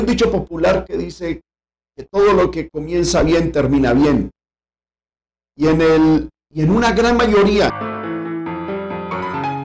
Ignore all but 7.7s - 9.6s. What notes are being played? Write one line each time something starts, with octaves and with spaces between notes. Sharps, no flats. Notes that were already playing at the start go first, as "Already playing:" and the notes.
Already playing: G#1 D6
A3
E3
E3
F2
G3
F2
F#2 C#6
B5
C#3 A5
G#5